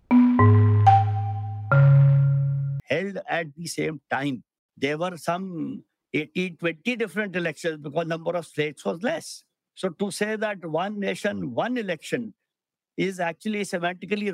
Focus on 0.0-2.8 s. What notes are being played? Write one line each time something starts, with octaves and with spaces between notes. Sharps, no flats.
B3
G#2
G5
C#3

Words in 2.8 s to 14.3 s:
held at the same time. There were some 18, 20 different elections because number of states was less. So to say that one nation, one election is actually semantically